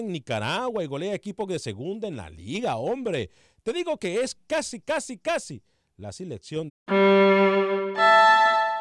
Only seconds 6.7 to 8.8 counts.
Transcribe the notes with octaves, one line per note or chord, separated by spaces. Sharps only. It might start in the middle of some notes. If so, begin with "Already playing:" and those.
G3
E5 A5